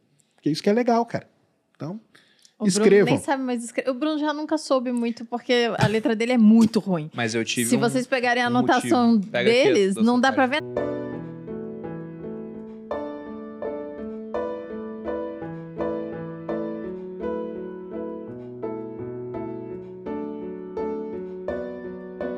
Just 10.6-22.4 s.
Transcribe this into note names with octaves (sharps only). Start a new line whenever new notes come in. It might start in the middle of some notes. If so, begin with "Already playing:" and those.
Already playing: B2 B3
B3 D4 A4 D5
E3
A3 F#4
E3
A3 F#4
A3
D4 A4 D5
A3
D4 A4 D5
A3
E4 B4 D5
A3
E4 B4 D5
E3
A3 E4 B4 D5
E3
A3 E4 B4 D5
F#3
A3 E4 B4
F#3
A3 E4 B4
B2
A3 E4 A4
B2
A3 E4 A4
F#3
A3 D4 A4
F#3
A3 D4 A4
F#3
B3 F#4 D5
F#3
B3 F#4 D5